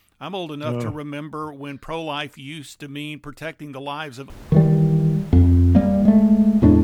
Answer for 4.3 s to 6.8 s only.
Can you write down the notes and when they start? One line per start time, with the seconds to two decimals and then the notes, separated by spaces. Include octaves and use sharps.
4.52 D#3 E3 G3
5.33 F2
5.75 G3 A#3
6.05 G#3 A3
6.62 E2 A2 G#3 D4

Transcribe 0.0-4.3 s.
I'm old enough to remember when pro life used to mean protecting the lives of